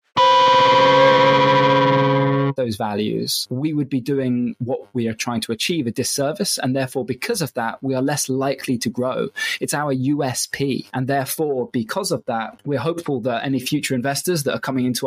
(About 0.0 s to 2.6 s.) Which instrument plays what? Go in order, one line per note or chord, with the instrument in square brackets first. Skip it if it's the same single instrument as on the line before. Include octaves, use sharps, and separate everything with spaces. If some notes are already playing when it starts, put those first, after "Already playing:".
[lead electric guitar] C#3 B4 [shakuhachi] C5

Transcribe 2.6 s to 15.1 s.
those values, we would be doing what we are trying to achieve a disservice. And therefore, because of that, we are less likely to grow. It's our USP. And therefore, because of that, we're hopeful that any future investors that are coming into